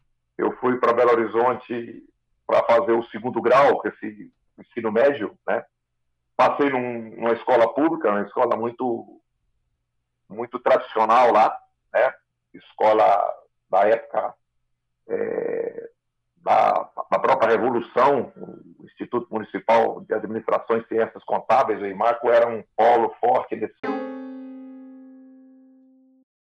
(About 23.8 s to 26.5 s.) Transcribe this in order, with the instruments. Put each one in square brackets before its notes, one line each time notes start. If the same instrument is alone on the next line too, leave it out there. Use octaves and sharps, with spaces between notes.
[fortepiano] A3 C#4 G#4 [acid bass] C4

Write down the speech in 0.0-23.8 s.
eu fui para Belo Horizonte para fazer o segundo grau, é esse ensino médio, né? Passei num, numa escola pública, uma escola muito muito tradicional lá, né? Escola da época é, da, da, própria Revolução, o Instituto Municipal de Administração e Ciências Contábeis, o Marco era um polo forte nesse